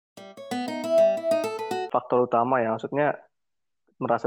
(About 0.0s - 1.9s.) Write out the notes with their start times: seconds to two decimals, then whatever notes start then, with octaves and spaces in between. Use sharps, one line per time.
0.17 G3
0.37 C#5
0.51 B3
0.68 D#4
0.84 E4
0.98 G3
1.17 E4
1.31 D#4
1.44 A4
1.59 B4
1.71 F#4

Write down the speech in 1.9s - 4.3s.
faktor utama ya, maksudnya merasa